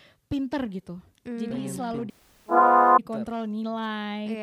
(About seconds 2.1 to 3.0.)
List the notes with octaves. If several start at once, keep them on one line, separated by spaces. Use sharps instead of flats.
G#3 B3 F4 C5 D#5